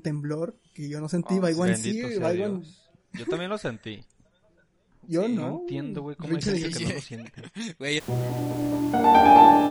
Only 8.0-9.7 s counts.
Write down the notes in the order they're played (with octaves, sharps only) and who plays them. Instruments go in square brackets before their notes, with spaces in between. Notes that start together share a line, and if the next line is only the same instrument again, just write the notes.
[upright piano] B2
D4
D4
D4
A#3 F#5
A5
D4 G5
G#5
D4 A5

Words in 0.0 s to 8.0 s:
temblor que yo no sentí. Oh, Baiwan sí, Baiwan-. Yo también lo sentí. yo Sí, no. No entiendo, güey, cómo gente que no lo siente. Güey, yo